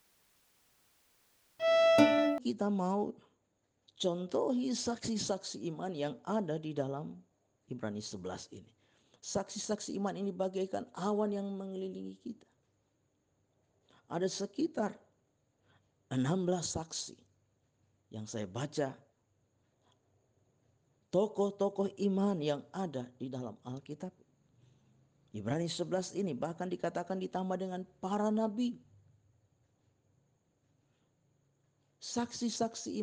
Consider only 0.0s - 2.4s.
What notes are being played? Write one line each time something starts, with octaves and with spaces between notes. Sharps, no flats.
E5
D4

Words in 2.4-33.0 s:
kita mau contohi saksi-saksi iman yang ada di dalam Ibrani 11 ini. Saksi-saksi iman ini bagaikan awan yang mengelilingi kita. Ada sekitar 16 saksi yang saya baca tokoh-tokoh iman yang ada di dalam Alkitab. Ibrani 11 ini bahkan dikatakan ditambah dengan para nabi. Saksi-saksi